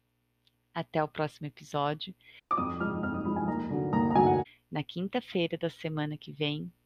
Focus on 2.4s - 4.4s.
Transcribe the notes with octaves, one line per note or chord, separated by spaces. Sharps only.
D6
F2 D#6
F3 G#3 F6
F2 F6
D#6
F3 G#3 B5
G#5
D#2 A#5
D3 F#3
D#2 A#5
A#5
D3 F#3 G#5
F#5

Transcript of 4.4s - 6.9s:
na quinta-feira da semana que vem,